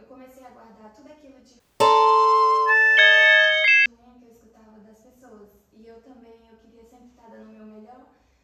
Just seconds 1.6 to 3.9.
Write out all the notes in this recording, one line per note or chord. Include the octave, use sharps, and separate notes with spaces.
A4 D5 A#5 C6
A5
D#5 G#6 C#7 G7
C7 E7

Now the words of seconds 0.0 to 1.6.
comecei a guardar tudo aquilo de